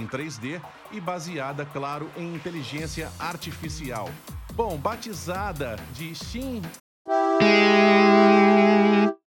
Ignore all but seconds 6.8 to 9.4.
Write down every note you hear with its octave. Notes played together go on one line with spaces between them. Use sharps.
E4 G4
G#3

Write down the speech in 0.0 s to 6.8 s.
3D e baseada, claro, em inteligência artificial. Bom, batizada de Xin